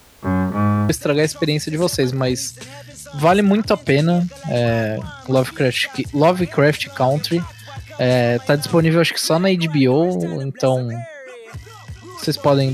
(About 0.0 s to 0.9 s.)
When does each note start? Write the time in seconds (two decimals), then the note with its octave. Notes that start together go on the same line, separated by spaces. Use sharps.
0.23 F#2
0.53 G#2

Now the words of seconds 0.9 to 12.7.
estragar a experiência de vocês, mas vale muito a pena. É, Lovecraft, Lovecraft Country. É, tá disponível acho que só na HBO, então vocês podem